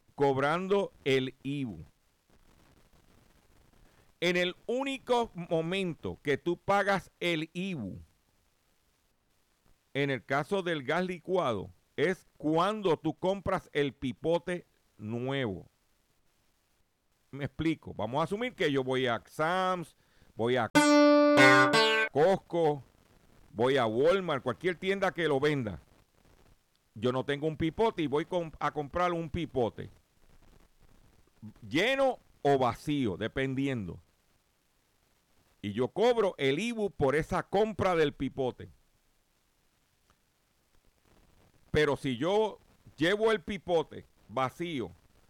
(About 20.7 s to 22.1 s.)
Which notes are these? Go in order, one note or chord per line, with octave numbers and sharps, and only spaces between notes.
D4
C3
A3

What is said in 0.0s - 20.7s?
Cobrando el IBU en el único momento que tú pagas el IBU, en el caso del gas licuado, es cuando tú compras el pipote nuevo. Me explico. Vamos a asumir que yo voy a Sams, voy a